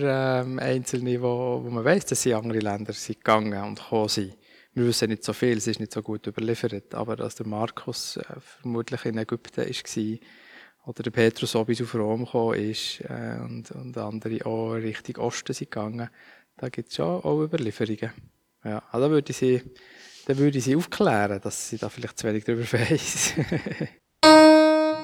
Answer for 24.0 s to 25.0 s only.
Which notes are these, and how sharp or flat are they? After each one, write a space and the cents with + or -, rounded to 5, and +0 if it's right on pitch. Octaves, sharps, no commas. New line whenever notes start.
D#4 +5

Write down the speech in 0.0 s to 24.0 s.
ähm, Einzelne, wo, wo man weiß, dass sie in andere Länder sind gegangen und gekommen sind. Wir wissen nicht so viel, es ist nicht so gut überliefert, aber dass der Markus äh, vermutlich in Ägypten war oder der Petrus auch bis auf Rom gekommen ist äh, und, und andere auch Richtung Osten sind gegangen. Da gibt es schon auch Überlieferungen. Ja, also würde ich sie, dann würde ich sie aufklären, dass sie da vielleicht zu wenig darüber weiss.